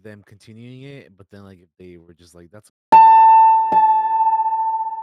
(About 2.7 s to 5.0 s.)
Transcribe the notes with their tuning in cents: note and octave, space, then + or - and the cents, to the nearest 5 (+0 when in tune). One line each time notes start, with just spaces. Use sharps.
A5 +20
A5 -10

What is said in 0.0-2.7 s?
them continuing it, but then like if they were just like that's